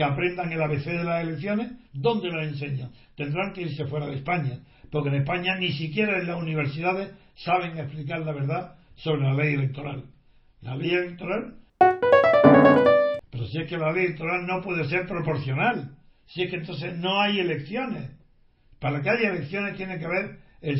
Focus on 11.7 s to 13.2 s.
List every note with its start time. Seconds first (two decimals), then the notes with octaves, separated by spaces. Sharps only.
11.81 F#4
12.02 B4
12.12 C#5
12.24 E5
12.33 D5
12.43 G#1 F#2 D3 G#3 B3 D5
12.54 C#5
12.65 C#5
12.76 B4
12.86 D5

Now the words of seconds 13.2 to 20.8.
pero si es que la ley electoral no puede ser proporcional, si es que entonces no hay elecciones. Para que haya elecciones tiene que haber el